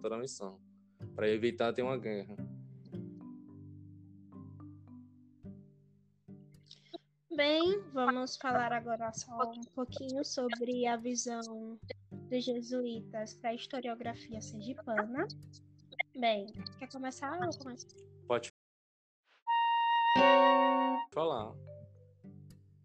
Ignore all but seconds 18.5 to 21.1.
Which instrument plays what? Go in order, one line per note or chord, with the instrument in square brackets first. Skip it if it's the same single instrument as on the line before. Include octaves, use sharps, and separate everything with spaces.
[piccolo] A#5
[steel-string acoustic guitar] C4 F#4 C#5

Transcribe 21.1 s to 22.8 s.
falar.